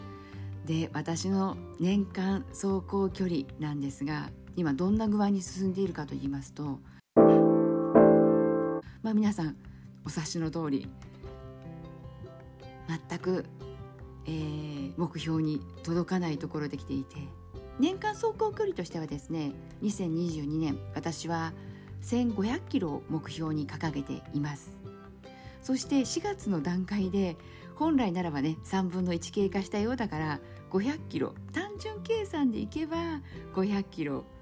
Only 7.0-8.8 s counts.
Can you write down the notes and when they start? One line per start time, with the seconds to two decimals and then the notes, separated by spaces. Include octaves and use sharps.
7.16 E3 A3 D4 G4 C5
7.94 E3 A3 D4 G4 C5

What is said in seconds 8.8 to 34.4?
まあ、皆さんお察しの通り全く、えー、目標に届かないところで来ていて年間走行距離としてはですね 2022年私は 1500キロを目標に掲げています。そして4月の段階で 本来ならばね3分の1経過したようだから 500キロ単純計算でいけば 500キロ